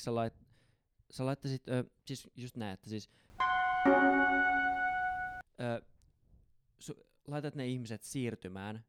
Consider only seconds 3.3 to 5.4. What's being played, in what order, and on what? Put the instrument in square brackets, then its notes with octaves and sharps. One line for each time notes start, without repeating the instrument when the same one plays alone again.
[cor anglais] F#5 [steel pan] C6
[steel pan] C#4 F#4